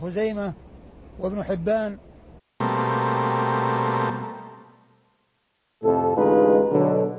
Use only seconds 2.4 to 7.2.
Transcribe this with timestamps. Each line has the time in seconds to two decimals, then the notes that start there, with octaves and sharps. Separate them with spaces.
2.60 B2 G3 A3 A#3 C4
5.83 F2 A2 C3 A4
6.17 A1 D2 G#3 D#4 F4 B4
6.71 B2 D3 F#3